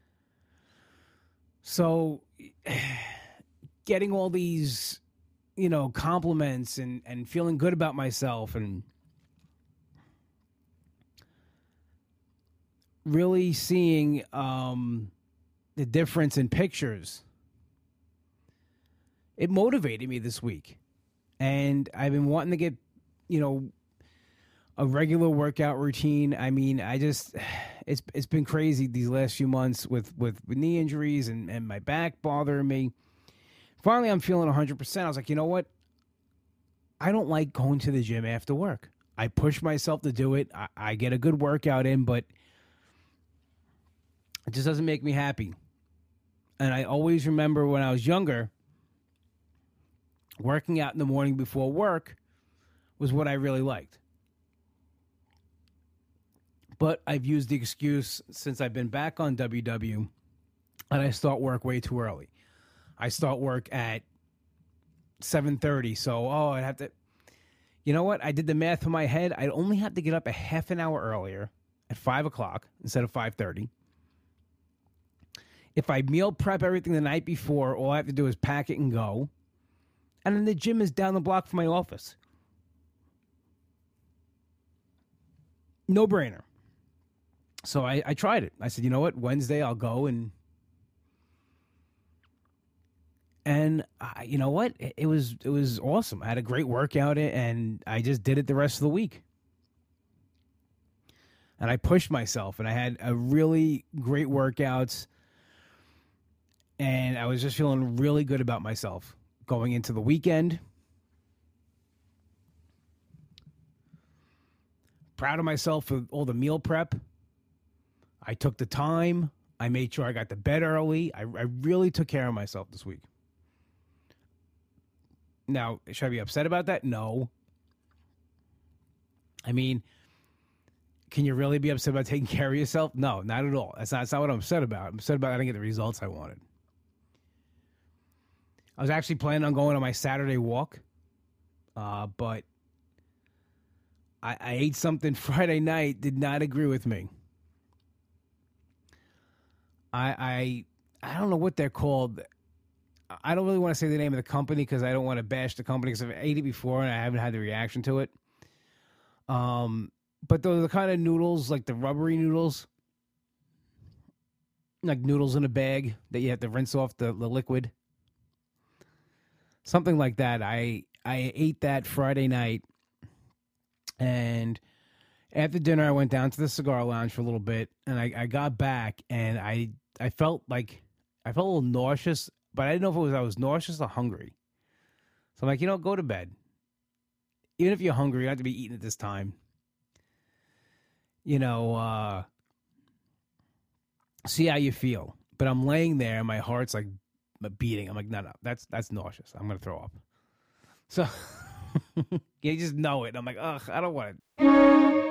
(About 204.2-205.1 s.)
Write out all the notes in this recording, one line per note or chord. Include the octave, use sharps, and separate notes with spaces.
C#4 D#4 C#5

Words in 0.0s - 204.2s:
So, getting all these, you know, compliments and and feeling good about myself and really seeing um, the difference in pictures, it motivated me this week. And I've been wanting to get, you know, a regular workout routine. I mean, I just it's it's been crazy these last few months with with, knee injuries and, and my back bothering me. Finally, I'm feeling 100%. I was like, you know what? I don't like going to the gym after work. I push myself to do it. I, I get a good workout in, but– it just doesn't make me happy. And I always remember when I was younger, working out in the morning before work was what I really liked. But I've used the excuse since I've been back on WW and I start work way too early. I start work at 7:30, so oh, I'd have to You know what? I did the math in my head. I'd only have to get up a half an hour earlier at five o'clock instead of 5:30 if I meal prep everything the night before, all I have to do is pack it and go. And then the gym is down the block from my office. No brainer. So I, I tried it. I said, you know what? Wednesday I'll go and and I, you know what? It, it was it was awesome. I had a great workout and I just did it the rest of the week. And I pushed myself and I had a really great workouts and I was just feeling really good about myself going into the weekend. Proud of myself for all the meal prep. I took the time. I made sure I got to bed early. I, I really took care of myself this week. Now, should I be upset about that? No. I mean, can you really be upset about taking care of yourself? No, not at all. That's not, that's not what I'm upset about. I'm upset about I didn't get the results I wanted. I was actually planning on going on my Saturday walk, uh, but I, I ate something Friday night, did not agree with me. I, I I don't know what they're called. I don't really want to say the name of the company because I don't want to bash the company because I've ate it before and I haven't had the reaction to it. Um, but those are the kind of noodles like the rubbery noodles, like noodles in a bag that you have to rinse off the, the liquid. Something like that. I I ate that Friday night, and after dinner I went down to the cigar lounge for a little bit, and I, I got back and I I felt like I felt a little nauseous, but I didn't know if it was I was nauseous or hungry. So I'm like, you know, go to bed. Even if you're hungry, you don't have to be eating at this time. You know, uh, see how you feel. But I'm laying there, and my heart's like beating. I'm like, no, no, that's that's nauseous. I'm gonna throw up. So you just know it. I'm like, ugh, I don't want it.